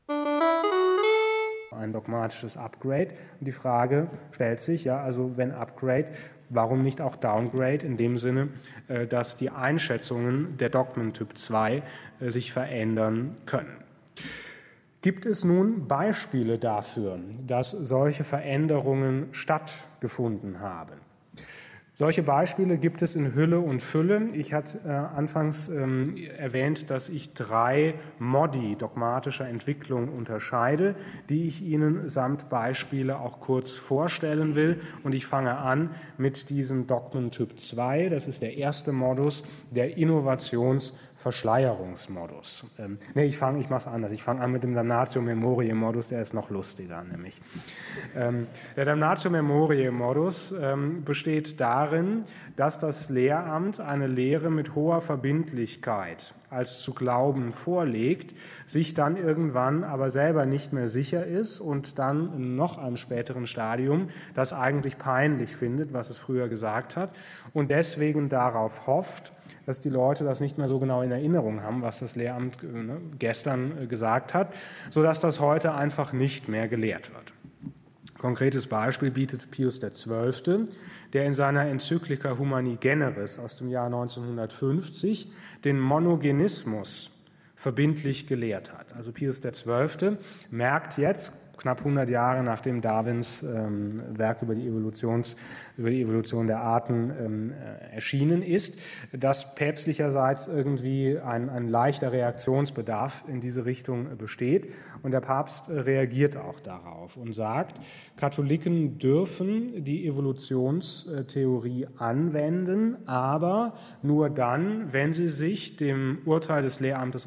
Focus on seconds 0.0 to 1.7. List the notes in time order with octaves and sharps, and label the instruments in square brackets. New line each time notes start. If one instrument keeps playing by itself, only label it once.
[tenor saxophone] D4
D4
E4
G#4
F#4
G#4
A4